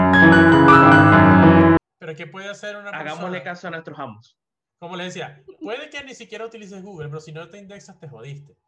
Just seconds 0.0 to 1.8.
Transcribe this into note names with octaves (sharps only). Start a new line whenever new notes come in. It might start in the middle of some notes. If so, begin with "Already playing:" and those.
Already playing: F#2
G#6
E3
F#6
C#3 F#6
D6
E6
G#1
F#6
F#2
E3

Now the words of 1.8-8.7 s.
pero ¿qué puede hacer una Hagámosle persona? caso a nuestros amos. Como les decía, puede que ni siquiera utilices Google, pero si no te indexas, te jodiste.